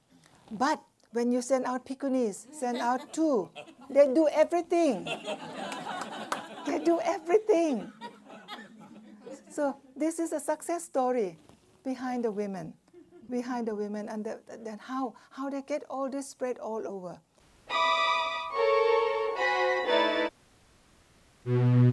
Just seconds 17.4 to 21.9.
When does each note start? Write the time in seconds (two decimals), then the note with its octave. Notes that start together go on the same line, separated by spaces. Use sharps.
17.68 E5 B5 D6 D#6
18.54 A4 A#4 C#5 C#6
19.35 F#4 C5 G#5 B5 A#6 B6
19.85 A3 D#4 E4 B4 D5 A6
21.45 B2